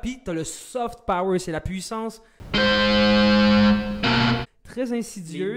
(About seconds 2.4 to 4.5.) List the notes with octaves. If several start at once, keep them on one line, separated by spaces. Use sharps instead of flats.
G#3 C5
B2 A#3